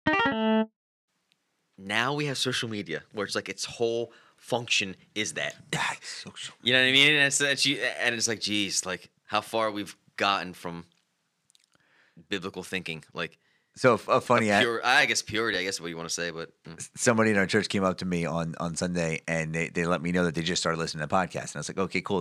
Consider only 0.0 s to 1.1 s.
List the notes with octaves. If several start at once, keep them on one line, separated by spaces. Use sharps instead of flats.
D#4
G4
A#4
C#4
A3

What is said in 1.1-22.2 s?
Now we have social media where it's like its whole function is that. Social- You know what I mean? And it's, and it's like, geez, like how far we've gotten from biblical thinking. Like, So a funny, a- pure, I guess purity, I guess what you want to say, but mm. somebody in our church came up to me on on Sunday and they, they let me know that they just started listening to podcast, And I was like, okay, cool.